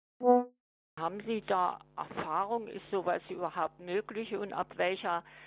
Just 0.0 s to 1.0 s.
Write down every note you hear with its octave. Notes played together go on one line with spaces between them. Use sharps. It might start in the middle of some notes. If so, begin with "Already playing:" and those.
B3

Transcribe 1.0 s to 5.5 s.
Haben Sie da Erfahrung? Ist sowas überhaupt möglich und ab welcher